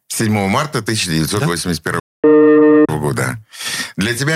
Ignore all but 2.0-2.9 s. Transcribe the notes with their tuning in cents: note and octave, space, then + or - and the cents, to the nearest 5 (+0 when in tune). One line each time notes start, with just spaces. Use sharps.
D4 +40 A#4 -30